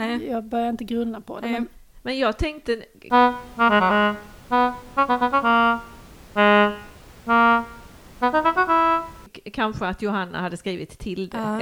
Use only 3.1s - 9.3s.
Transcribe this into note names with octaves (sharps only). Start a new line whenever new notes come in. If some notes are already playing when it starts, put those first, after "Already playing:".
B3
A#3
G#3
F#3
G#3
B3
C#4
B3
B3
C#4
A#3
G#3
A#3
B3
D#4
E4
F#4
E4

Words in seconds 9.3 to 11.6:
kanske att Johanna hade skrivit till det Ja.